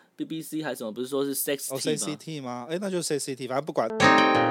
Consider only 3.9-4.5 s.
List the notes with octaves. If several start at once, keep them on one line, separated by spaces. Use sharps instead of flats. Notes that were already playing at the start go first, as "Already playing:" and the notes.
Already playing: A3
G3 C4 D#4 C#5
G5
A#2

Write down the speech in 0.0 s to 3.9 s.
BBC 还是什么，不是说是 Sex Tea 吗？哦 Tea 吗？哎，那就是 Tea，反正不管。